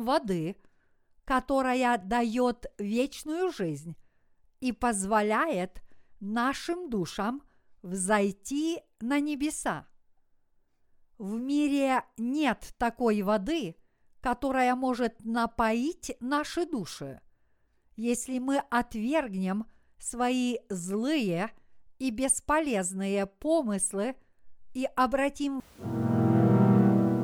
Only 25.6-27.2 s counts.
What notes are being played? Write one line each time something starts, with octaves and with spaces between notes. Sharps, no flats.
G#2 B2 E3 G3 A#3